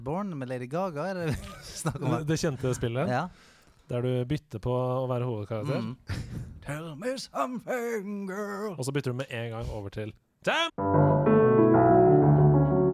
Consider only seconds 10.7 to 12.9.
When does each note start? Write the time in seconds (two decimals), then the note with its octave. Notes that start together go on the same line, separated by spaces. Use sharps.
10.78 G2
10.94 G1
11.10 G1
11.26 A3
11.42 B2
11.58 E4
11.74 B1
11.90 F#3
12.06 D3
12.22 D2
12.38 D2
12.54 C#4
12.70 F#3